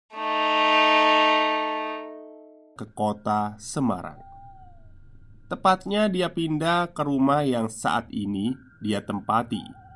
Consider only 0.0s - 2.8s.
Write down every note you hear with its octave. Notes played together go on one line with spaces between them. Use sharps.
A3 D#4